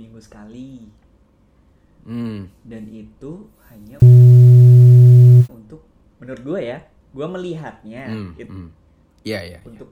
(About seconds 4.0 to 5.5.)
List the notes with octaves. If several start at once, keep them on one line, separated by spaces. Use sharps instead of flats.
B2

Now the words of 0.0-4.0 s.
minggu sekali hmm dan itu hanya